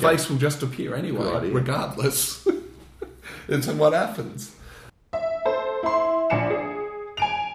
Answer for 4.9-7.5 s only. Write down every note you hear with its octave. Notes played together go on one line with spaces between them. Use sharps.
E5
A4 C5
E4 C6
A#1 D4 G#5 C#7 E7
G#4
G#5 D7 F7